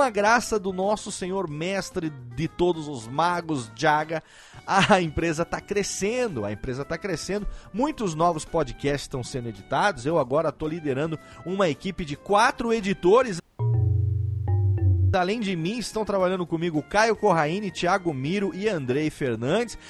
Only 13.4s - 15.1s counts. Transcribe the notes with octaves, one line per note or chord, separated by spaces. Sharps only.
A#2
F#2
G2
F#2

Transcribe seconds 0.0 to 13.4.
a graça do nosso Senhor Mestre de todos os magos, Jaga, a empresa está crescendo, a empresa está crescendo. Muitos novos podcasts estão sendo editados. Eu agora estou liderando uma equipe de quatro editores.